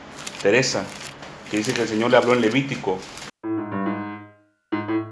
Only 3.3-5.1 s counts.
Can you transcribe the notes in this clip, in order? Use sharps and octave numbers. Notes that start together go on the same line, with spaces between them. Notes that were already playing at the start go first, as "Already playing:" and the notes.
A2
G#2
G2
G#2
G#2
A2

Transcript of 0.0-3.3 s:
Teresa, que dice que el Señor le habló en Levítico.